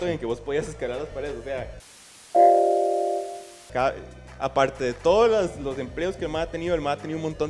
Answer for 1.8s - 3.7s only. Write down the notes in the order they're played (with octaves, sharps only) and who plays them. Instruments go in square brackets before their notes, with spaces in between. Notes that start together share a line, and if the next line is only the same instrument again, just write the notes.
[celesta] F4 G4 C5 D5 D#5 F5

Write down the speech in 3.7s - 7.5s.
cada- aparte de todos los, los empleos que el MA ha tenido, el MA ha tenido un montón